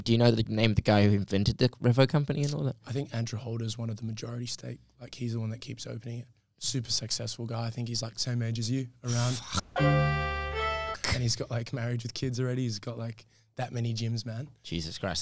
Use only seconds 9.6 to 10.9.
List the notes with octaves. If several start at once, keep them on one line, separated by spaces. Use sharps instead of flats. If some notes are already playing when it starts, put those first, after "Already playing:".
D2 G4 C5 F5
A4 E5